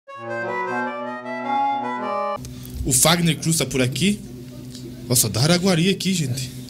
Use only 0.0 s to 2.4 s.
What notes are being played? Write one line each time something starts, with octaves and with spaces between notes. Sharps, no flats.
C#5
A#2
C5
F#3
B4
B2 C5
D5
B2
D#5
B2
E5
C#4 F5
F5
B2
B4
G#3
D5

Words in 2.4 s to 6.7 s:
O Fagner Cruz tá por aqui. Nossa, da Araguari aqui, gente.